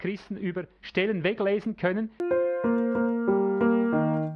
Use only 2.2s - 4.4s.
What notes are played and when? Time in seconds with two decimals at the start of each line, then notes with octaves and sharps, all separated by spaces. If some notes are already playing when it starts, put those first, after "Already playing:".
Already playing: F4
2.31 C5
2.64 A#3
2.95 A#3
3.27 G3
3.61 A#3
3.92 D#3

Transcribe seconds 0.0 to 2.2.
Christen über Stellen weglesen können,